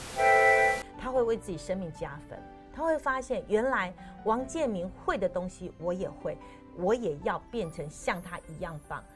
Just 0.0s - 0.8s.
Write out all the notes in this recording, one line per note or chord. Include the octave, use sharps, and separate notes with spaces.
A4 B4 C5 E5 G5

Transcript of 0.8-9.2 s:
他会为自己生命加分。他会发现，原来王建民会的东西，我也会，我也要变成像他一样棒。